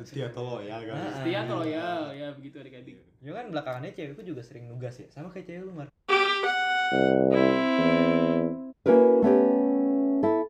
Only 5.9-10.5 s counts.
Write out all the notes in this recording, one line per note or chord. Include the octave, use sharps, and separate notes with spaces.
G4
F#5
C2
C4 E4
E2
A#3 C#4 E4 F#4 A#4 B4
A3 B3 C#4 G4
E4 A4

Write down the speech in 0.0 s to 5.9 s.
Setia atau loyal kan? Ah. Setia atau loyal ya begitu adik-adik. Ya kan belakangannya cewekku juga sering nugas ya. Sama kayak cewek lu, Mar.